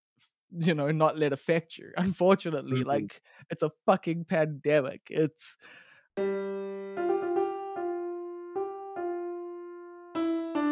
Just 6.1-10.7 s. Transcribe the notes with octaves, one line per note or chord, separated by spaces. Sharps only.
G3
F4
G4
F4
G4
F4
G4
F4
E4
D4